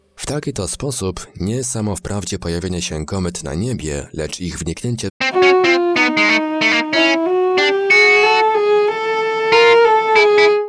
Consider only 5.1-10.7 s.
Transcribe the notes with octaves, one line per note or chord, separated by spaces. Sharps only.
C4
F#4
C#4
C4 F4
B3 D#4
G#3
A3
A3
A#3
C#4 E4
F#4
D4 G4
F#4 G#4
A4
G#4
A4
F4 A#4
A4
E4 G#4
E4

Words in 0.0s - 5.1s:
W taki to sposób nie samo wprawdzie pojawienie się komet na niebie, lecz ich wniknięcie